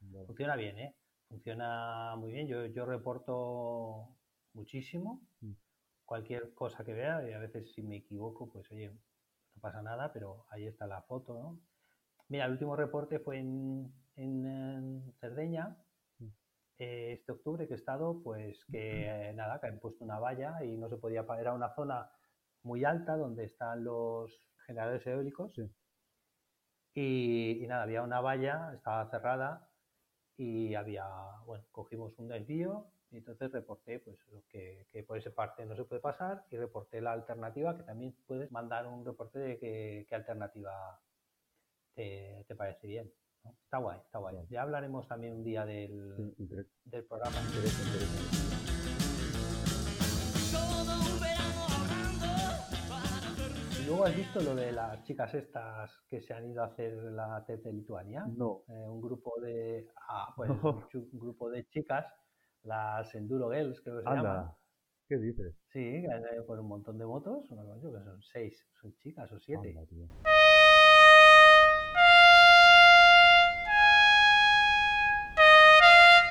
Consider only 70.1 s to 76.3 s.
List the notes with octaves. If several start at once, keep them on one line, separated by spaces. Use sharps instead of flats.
D#5
F5
G#5
D#5
F5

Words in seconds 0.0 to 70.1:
Funciona bien, ¿eh? Funciona muy bien. Yo, yo reporto muchísimo. Mm. Cualquier cosa que vea, y a veces si me equivoco, pues oye, no pasa nada, pero ahí está la foto, ¿no? Mira, el último reporte fue en, en, Cerdeña, mm. eh, este octubre que he estado, pues que eh, nada, que han puesto una valla y no se podía, era una zona muy alta donde están los generadores eólicos. Y, nada, había una valla, estaba cerrada y había, bueno, cogimos un desvío y entonces reporté pues que, que, por esa parte no se puede pasar y reporté la alternativa, que también puedes mandar un reporte de qué alternativa te, parece bien. Está guay, está guay. Ya hablaremos también un día del, del programa. ¿Y luego has visto lo de las chicas estas que se han ido a hacer la TED de Lituania? No. Eh, un grupo de ah, pues, un, grupo de chicas, las Enduro Girls, creo que se llama. ¿Qué dices? Sí, por un montón de motos, yo que son seis, son chicas o siete